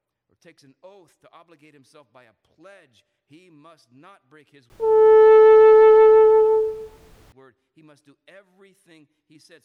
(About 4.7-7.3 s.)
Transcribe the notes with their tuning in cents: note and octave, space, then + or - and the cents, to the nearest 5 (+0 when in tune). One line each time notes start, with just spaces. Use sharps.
A4 -15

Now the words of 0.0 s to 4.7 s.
or takes an oath to obligate himself by a pledge, he must not break his